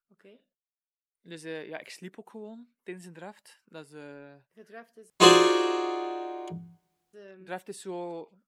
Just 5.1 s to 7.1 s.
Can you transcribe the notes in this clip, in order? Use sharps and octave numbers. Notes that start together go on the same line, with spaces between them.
D#4 F4 F#4 G#4 C5 D5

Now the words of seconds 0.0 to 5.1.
Oké. Dus eh, ja, ik sliep ook gewoon tijdens een draft. Dat is, eh, Gedraft is...